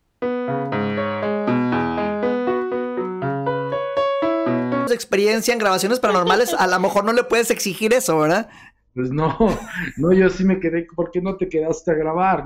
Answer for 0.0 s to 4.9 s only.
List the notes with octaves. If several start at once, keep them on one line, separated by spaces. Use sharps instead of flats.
B3
C#3
G#2
C#5
G#3
B2
E2
G#3
B3
F#4
B3
F#3
C#3
B4
C#5
C#5
E4
B2
C#4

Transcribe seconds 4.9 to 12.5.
de experiencia en grabaciones paranormales, a lo mejor no le puedes exigir eso, ¿verdad? Pues no, no, yo sí me quedé, ¿por qué no te quedaste a grabar?